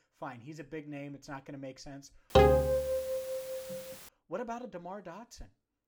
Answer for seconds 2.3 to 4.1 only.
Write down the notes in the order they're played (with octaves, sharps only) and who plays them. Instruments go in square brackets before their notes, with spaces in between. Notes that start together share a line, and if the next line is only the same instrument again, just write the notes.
[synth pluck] D2 G#4 [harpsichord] C3 [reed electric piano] C5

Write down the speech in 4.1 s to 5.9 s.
What about a DeMar Dotson